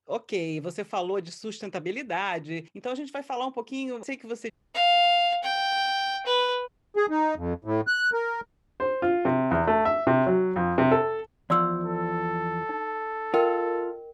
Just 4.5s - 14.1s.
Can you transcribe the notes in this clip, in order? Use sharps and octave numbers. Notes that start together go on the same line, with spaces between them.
F5
G5
B4
G#4
D#4
F2
A2
F#6
A#4
C5
F4
C3
E2
A3
E5
C3
F#3
F2
C3
A4
E2 F3 D5 C6 E6
A4
D#4
F4 A#4 D#5 G5